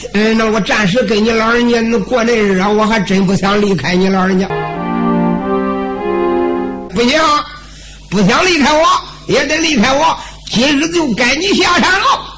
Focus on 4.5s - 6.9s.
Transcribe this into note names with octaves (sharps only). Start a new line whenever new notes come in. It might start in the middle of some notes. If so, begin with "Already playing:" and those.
Already playing: D#3 F4 G#4
F3 A#3 D4 G4
G3 C4 G4
G3 C4 F4 G#4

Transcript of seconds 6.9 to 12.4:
不行，不想离开我，也得离开我。今日就该你下山了。